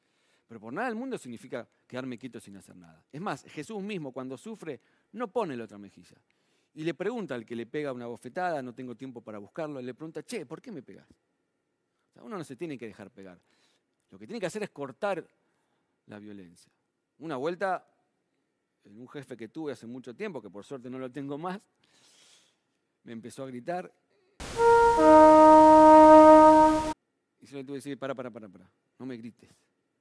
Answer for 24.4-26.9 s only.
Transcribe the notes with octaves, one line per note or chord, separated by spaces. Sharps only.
A#4
D#4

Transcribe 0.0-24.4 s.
Pero por nada del mundo significa quedarme quieto sin hacer nada. Es más, Jesús mismo cuando sufre no pone la otra mejilla. Y le pregunta al que le pega una bofetada, no tengo tiempo para buscarlo, le pregunta, che, ¿por qué me pegas? O sea, uno no se tiene que dejar pegar. Lo que tiene que hacer es cortar la violencia. Una vuelta, en un jefe que tuve hace mucho tiempo, que por suerte no lo tengo más, me empezó a gritar